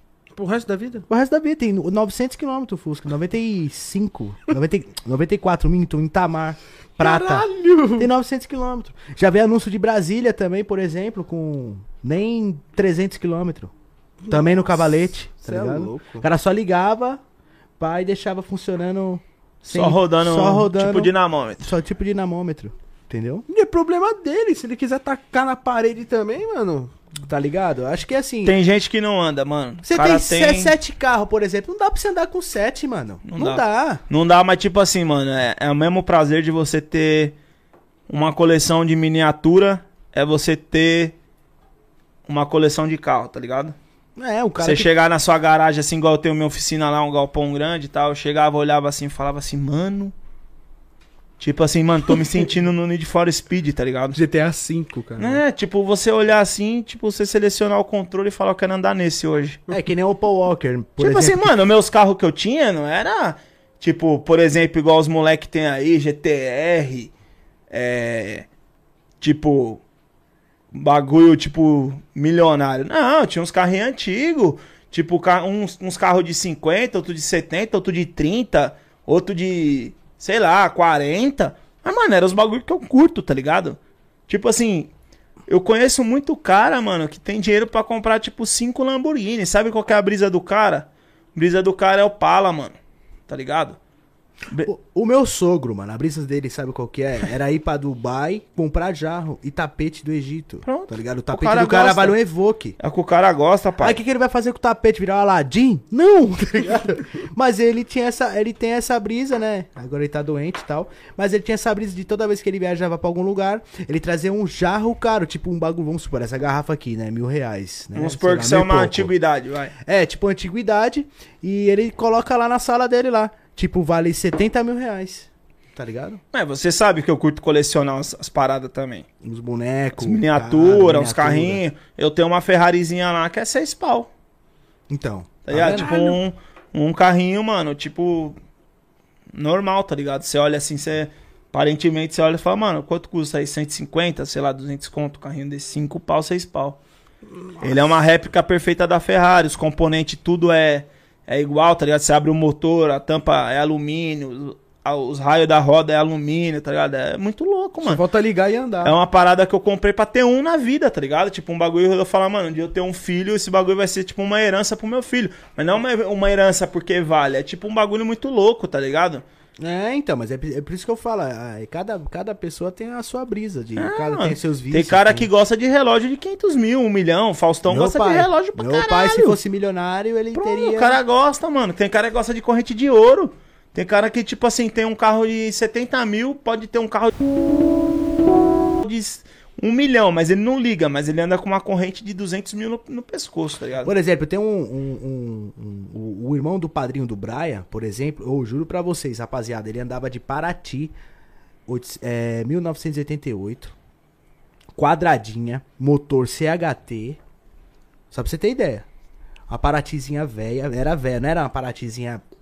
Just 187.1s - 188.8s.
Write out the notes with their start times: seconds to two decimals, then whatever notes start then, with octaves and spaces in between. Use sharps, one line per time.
187.20 C#4
187.36 E4
187.48 D4
187.61 E4
188.19 E4
188.27 F#4
188.36 E4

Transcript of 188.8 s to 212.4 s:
de 1 milhão, mas ele não liga, mas ele anda com uma corrente de 200 mil no, no pescoço, tá ligado? Por exemplo, tem um, um- um- um- o, irmão do padrinho do Brian, por exemplo, eu juro pra vocês, rapaziada, ele andava de Paraty, oit- é, 1988, quadradinha, motor CHT, só pra você ter ideia. A Paratizinha velha, era velha, não era uma Paratizinha